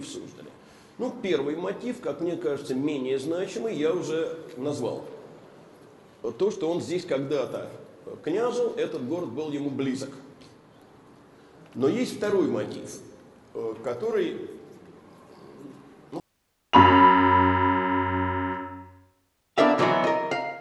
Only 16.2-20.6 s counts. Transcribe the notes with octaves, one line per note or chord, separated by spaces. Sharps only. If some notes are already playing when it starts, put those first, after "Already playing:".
F#2 B5 F7
B3 D4 E4 A#4 E5 F5
D2 E3 F#3 G#3 B3 F#4
A#4 D#5
F5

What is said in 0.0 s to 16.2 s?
и в Суздале? Ну, первый мотив, как мне кажется, менее значимый, я уже назвал. То, что он здесь когда-то княжил, этот город был ему близок– но есть второй мотив, э, который ну,